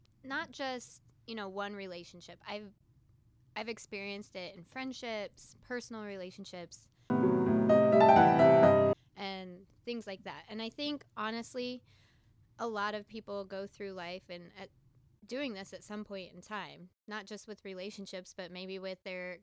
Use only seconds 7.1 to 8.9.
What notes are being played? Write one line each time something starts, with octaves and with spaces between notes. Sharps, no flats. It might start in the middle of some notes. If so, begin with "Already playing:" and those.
Already playing: A2 C3 D#3 B3
F#3
A2
C3 D#5
G3 E5
A5
G5
E3 F#5
C3 E5
G2 D#5